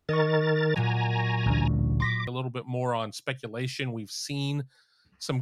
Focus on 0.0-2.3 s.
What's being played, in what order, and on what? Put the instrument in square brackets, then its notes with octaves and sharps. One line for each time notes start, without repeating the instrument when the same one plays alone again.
[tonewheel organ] D#3 A#4 A6 [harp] D#5 C#6
[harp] A#2 F#3 [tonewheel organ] G#5 A#5
[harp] C#6 A#6
[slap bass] A1 D2 D4
[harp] C6 A#6 B6 [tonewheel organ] D6